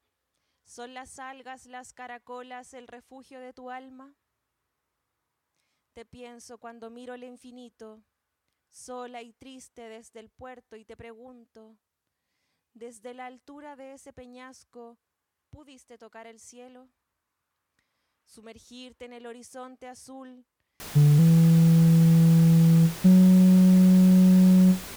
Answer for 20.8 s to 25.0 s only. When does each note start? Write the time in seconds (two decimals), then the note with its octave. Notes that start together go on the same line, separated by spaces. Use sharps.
20.95 D3
21.19 E3
23.04 F#3